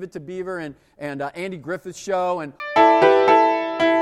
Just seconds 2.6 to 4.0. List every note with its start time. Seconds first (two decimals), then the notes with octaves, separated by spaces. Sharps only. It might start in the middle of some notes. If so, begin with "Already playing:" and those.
Already playing: D5
2.76 E4 A4
3.02 G4 B4
3.28 E4 A4
3.80 E4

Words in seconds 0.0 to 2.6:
It to Beaver and, and uh, Andy Griffith's show, and